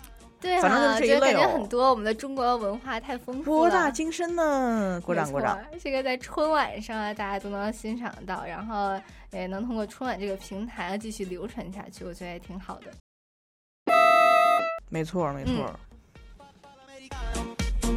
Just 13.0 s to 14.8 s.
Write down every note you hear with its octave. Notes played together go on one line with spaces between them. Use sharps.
E5 F5 D#6